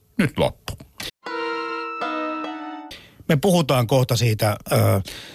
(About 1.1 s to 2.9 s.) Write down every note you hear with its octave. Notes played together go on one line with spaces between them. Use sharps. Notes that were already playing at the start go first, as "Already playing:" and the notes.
E4 A#4 B4 C6 E6 F6
B3 D#4 B4 D#5 F5
D4 E5 F#5 A5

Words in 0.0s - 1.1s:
nyt loppu.